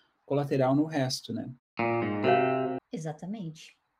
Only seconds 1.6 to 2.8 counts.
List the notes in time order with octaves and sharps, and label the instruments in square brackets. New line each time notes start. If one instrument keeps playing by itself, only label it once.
[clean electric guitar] A#2
G#2
[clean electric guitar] C3 [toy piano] F#4 A#4 C#5 F5